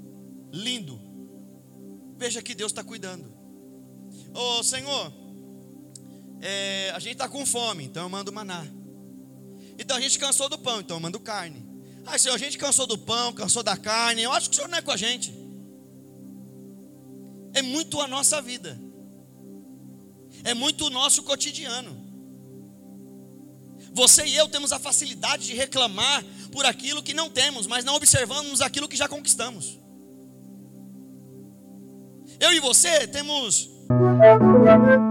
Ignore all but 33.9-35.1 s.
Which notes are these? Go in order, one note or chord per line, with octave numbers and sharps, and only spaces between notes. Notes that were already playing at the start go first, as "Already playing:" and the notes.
Already playing: B2
F#4
A4 E5
A3 F#4
B3
A4 E5
A3
C5